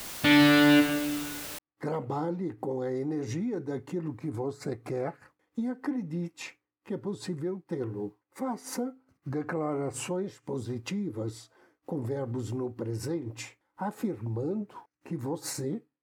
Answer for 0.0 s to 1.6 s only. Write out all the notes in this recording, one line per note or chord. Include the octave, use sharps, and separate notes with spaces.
D3